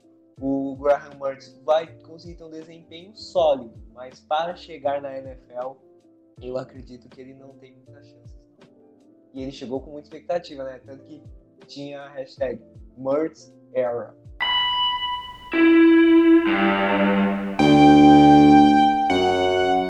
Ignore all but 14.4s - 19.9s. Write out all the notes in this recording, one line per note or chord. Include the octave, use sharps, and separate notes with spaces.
B5
E4
G2
D2 G5
F#2 F#5